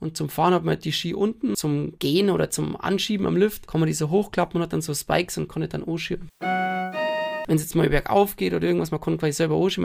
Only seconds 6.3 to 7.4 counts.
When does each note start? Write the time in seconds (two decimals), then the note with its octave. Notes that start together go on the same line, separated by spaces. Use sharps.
6.42 F#3 F#5
6.93 D#5 A#5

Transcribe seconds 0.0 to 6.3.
Und zum Fahren hat man die Ski unten. Zum Gehen oder zum Anschieben am Lift kann man diese hochklappen und hat dann so Spikes und kann nicht dann anschieben.